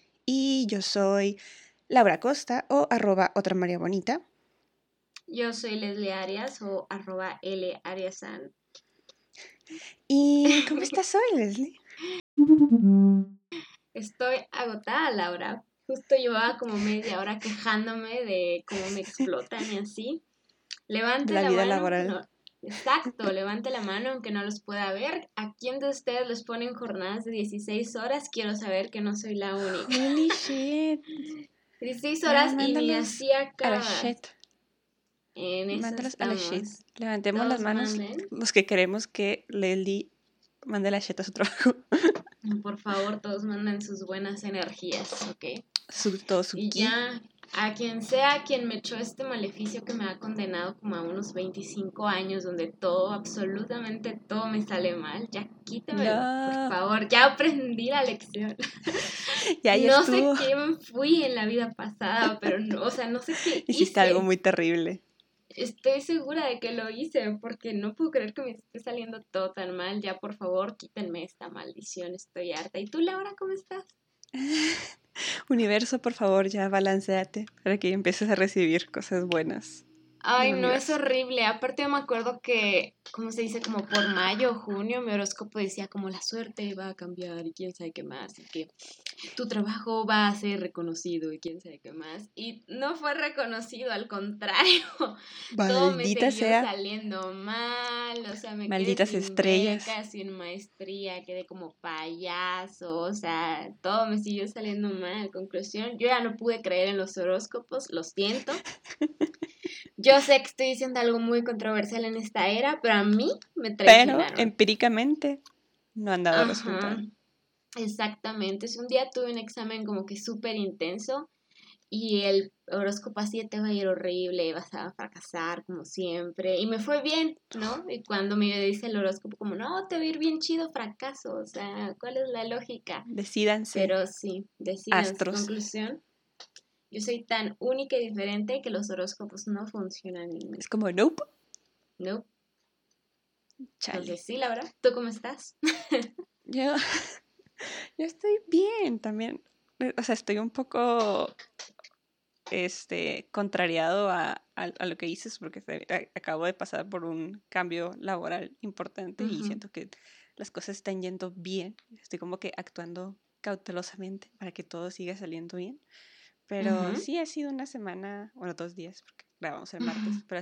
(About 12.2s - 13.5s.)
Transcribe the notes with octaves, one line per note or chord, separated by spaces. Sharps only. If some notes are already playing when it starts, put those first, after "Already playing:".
D4
D#4
D4
A#3
G3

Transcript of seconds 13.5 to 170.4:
Estoy agotada, Laura. Justo llevaba como media hora quejándome de cómo me explotan y así. Levante la, vida laboral. exacto, levante la mano aunque no los pueda ver. ¿A quién de ustedes les ponen jornadas de 16 horas? Quiero saber que no soy la única. Holy shit. 16 horas y ni. En eso a la shit. Levantemos las manos los que queremos que Lely mande la shit a su trabajo. Por favor, todos manden sus buenas energías, ¿ok? Su, todo su y ya, a quien sea quien me echó este maleficio que me ha condenado como a unos 25 años, donde todo, absolutamente todo me sale mal, ya quítame, por favor, ya aprendí la lección. Ya, ya no sé quién fui en la vida pasada, pero no, o sea, no sé qué. Hiciste algo muy terrible. Estoy segura de que lo hice, porque no puedo creer que me esté saliendo todo tan mal. Ya, por favor, quítenme esta maldición, estoy harta. ¿Y tú, Laura, cómo estás? Universo, por favor, ya balanceate para que empieces a recibir cosas buenas. Ay, no, es horrible. Aparte me acuerdo que, como se dice, como por mayo o junio, mi horóscopo decía como la suerte va a cambiar y quién sabe qué más, y que tu trabajo va a ser reconocido y quién sabe qué más. Y no fue reconocido, al contrario. Todo me siguió sea. saliendo mal, o sea, me Malditas quedé sin estrellas. Beca, sin maestría, quedé como payaso, o sea, todo me siguió saliendo mal. Conclusión, yo ya no pude creer en los horóscopos, lo siento. Yo sé que estoy diciendo algo muy controversial en esta era, pero a mí me traicionaron. Pero empíricamente no han dado resultado. Exactamente. Es un día tuve un examen como que súper intenso y el horóscopo así te va a ir horrible, vas a fracasar como siempre. Y me fue bien, ¿no? Y cuando me dice el horóscopo como, no, te va a ir bien chido, fracaso. O sea, ¿cuál es la lógica? Decídanse. Pero sí, decidanse. Conclusión, yo soy tan única y diferente que los horóscopos no funcionan. Es como, nope. Nope. Chale. Entonces, sí, Laura, ¿tú cómo estás? yo, yo estoy bien también. O sea, estoy un poco este, contrariado a, a, lo que dices porque acabo de pasar por un cambio laboral importante y siento que las cosas están yendo bien. Estoy como que actuando cautelosamente para que todo siga saliendo bien. Pero sí ha sido una semana, bueno, dos días, porque grabamos el martes, pero ha